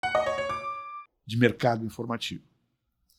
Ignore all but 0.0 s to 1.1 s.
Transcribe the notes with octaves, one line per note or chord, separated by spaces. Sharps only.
F#5
D#5
C#5
C#5
D6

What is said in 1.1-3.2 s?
de mercado informativo.